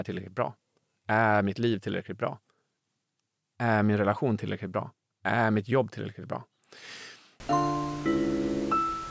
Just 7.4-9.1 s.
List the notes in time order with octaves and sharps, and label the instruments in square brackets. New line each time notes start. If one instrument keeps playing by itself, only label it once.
[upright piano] D3 F4 [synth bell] F5 C6
[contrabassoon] C#2 [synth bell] E4
[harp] E6